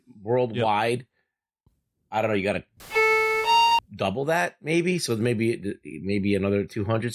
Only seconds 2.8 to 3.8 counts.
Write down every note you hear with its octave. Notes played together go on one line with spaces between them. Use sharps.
A4
A#5